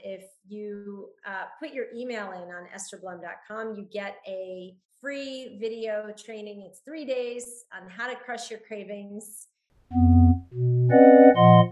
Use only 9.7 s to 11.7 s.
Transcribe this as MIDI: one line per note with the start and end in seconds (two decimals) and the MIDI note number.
9.93 10.30 41
9.93 10.30 59
10.54 10.90 47
10.91 11.30 60
10.91 11.30 61
10.91 11.30 71
10.91 11.30 74
10.91 11.30 75
10.91 11.30 78
11.36 11.60 46
11.36 11.60 53
11.36 11.60 75
11.36 11.60 78
11.36 11.60 84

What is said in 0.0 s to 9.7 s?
If you uh, put your email in on estherblum.com, you get a free video training. It's three days on how to crush your cravings.